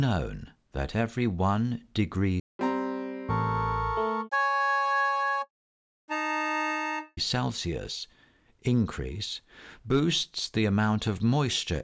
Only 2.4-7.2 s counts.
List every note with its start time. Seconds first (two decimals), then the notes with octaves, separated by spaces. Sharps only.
2.59 G3 C4 A#5
3.29 A1 A4 A#4 C#6
3.97 A3
4.32 C#5 G#5
6.10 D#4 A5 A#5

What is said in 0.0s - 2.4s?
known that every one degree